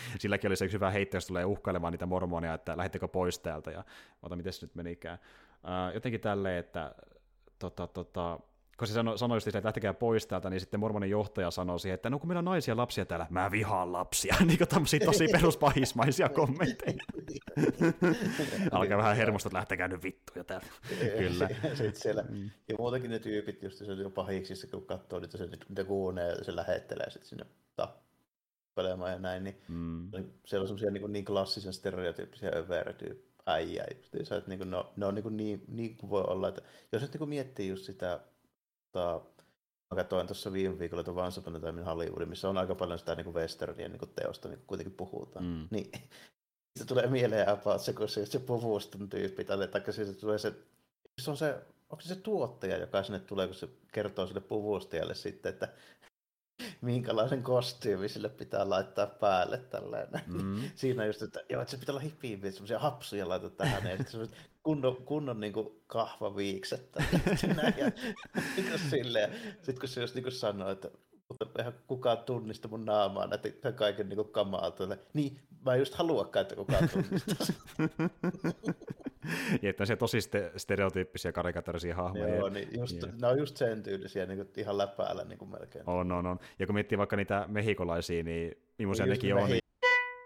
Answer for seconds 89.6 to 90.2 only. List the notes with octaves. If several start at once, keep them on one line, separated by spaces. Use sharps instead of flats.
B4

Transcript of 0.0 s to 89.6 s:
silläkin oli se yksi hyvä heittää, jos tulee uhkailemaan niitä mormonia, että lähettekö pois täältä, ja ota, miten se nyt menikään. Uh, jotenkin tälleen, että tota, tota, kun se sanoi, sanoi just, että lähtekää pois täältä, niin sitten mormonin johtaja sanoi siihen, että no kun meillä on naisia lapsia täällä, mä vihaan lapsia. niin kuin tämmöisiä tosi peruspahismaisia kommentteja. Alkaa vähän hermosta, että lähtekää nyt vittuja täältä. Kyllä. Sitten siellä, mm. ja muutenkin ne tyypit, just se on pahiksissa, kun katsoo niitä, se, mitä kuunee, se lähettelee sitten sinne tappelemaan ja näin, niin mm. siellä on semmoisia niin, niin klassisen stereotyyppisiä övertyyppejä äijä justiinsa, että niin ne on, ne on niin, niin, niin kuin voi olla, että jos nyt niin miettii just sitä, tota, mä katsoin tuossa viime viikolla tuon Once Upon a Time in Hollywood, missä on aika paljon sitä niin westernia niin teosta, niin kuitenkin puhutaan, mm. niin se tulee mieleen about se, kun se, se puvuston tyyppi, tai se tulee se, se on se, onko se se tuottaja, joka sinne tulee, kun se kertoo sille puvustajalle sitten, että minkälaisen kostyymi sille pitää laittaa päälle tällainen. Mm. Siinä just, että, joo, että se pitää olla hippiin, semmoisia hapsuja laitat tähän, ja sitten kunnon, kunnon niin kuin kahvaviikset. Sitten kun se just niin kuin sanoo, että mutta eihän kukaan tunnista mun naamaa näitä kaiken niin kamaa. Niin, mä en just haluakaan, että kukaan tunnistaa. ja että se tosi stereotyyppisiä karikatorisia hahmoja. Joo, niin just, yeah. ne on just sen tyylisiä niin kuin ihan läpäällä niin kuin melkein. On, on, on. Ja kun miettii vaikka niitä mehikolaisia, niin millaisia nekin on.